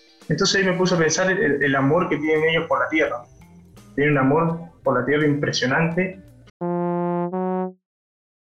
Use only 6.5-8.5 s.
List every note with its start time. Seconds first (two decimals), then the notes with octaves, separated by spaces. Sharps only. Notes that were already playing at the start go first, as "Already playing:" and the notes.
6.62 F3
7.33 F#3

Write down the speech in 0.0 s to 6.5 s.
Entonces ahí me puse a pensar el, el, amor que tienen ellos por la tierra. Tienen un amor por la tierra impresionante,